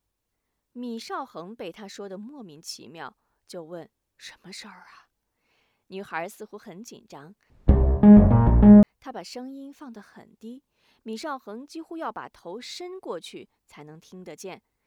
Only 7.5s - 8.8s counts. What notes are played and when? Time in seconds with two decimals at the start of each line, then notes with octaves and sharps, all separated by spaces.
7.69 C2
8.03 G#3
8.17 F#1
8.30 A#2
8.47 A#1
8.62 G#3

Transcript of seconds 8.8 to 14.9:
她把声音放得很低，米少恒几乎要把头伸过去才能听得见。